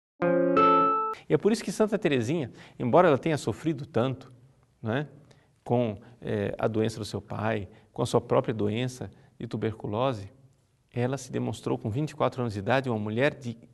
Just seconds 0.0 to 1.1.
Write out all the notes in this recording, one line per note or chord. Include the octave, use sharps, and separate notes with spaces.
F3 C#4
A4 E6